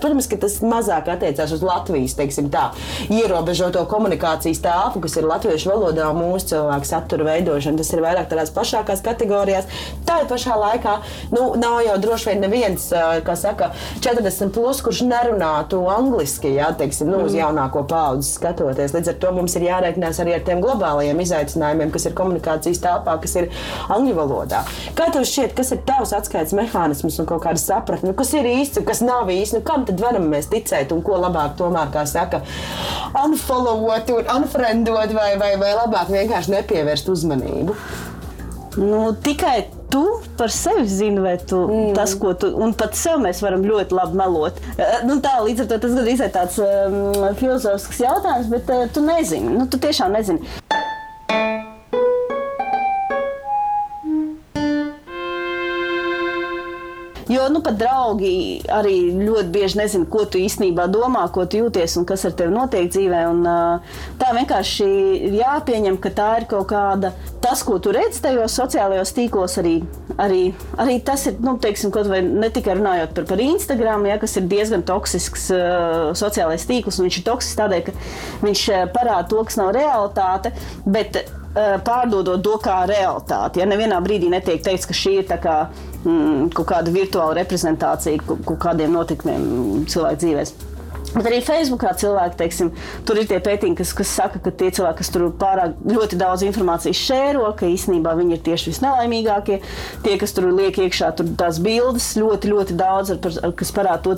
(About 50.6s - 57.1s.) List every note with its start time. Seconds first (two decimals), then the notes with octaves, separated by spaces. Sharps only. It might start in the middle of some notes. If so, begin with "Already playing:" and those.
50.71 A5
51.29 A3
51.93 B4
52.30 C#5
52.59 G5
52.73 G5
53.10 C#5
53.43 G#5
54.04 D#4
54.56 D4
55.09 F4 C5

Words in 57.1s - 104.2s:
Jo, nu, pat draugi arī ļoti bieži nezina, ko tu īstenībā domā, ko tu jūties un kas ar tevi notiek dzīvē. Un, uh, tā vienkārši ir jāpieņem, ka tā ir kaut kāda, tas, ko tu redzi tajos sociālajos tīklos, arī, arī, arī tas ir, nu, teiksim, kaut vai ne tikai runājot par, par Instagram, ja, kas ir diezgan toksisks uh, sociālais tīkls tīklus, un viņš ir toksisks tādēļ, ka viņš eh, parāda to, kas nav realitāte. Bet, eh, Pārdodot to kā realitāti. Ja nevienā brīdī netiek teikts, ka šī ir kā, mm, kaut kāda virtuāla reprezentācija kaut kādiem notikumiem cilvēku dzīvēm. Bet arī Facebookā cilvēki, teiksim, tur ir tie pētījumi, kas, kas saka, ka tie cilvēki, kas tur pārāk ļoti daudz informācijas šēro, ka īstenībā viņi ir tieši visnelaimīgākie. Tie, kas tur liek iekšā tur tās bildes, ļoti, ļoti daudz, ar, kas parāda to,